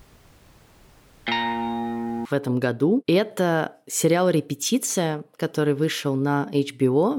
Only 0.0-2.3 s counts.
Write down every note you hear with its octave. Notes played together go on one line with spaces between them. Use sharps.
A#2 A#5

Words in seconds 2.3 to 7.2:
в этом году. Это сериал «Репетиция», который вышел на HBO.